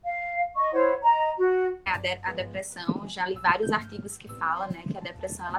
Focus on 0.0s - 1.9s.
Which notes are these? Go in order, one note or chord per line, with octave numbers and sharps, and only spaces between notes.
F5
D#5 C#6
E4 C5 C#5 F#5
D#5 A#5
F#4